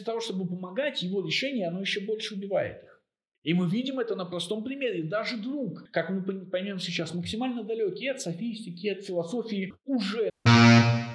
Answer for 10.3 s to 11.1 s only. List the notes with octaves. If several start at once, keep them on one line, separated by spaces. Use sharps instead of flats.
A#2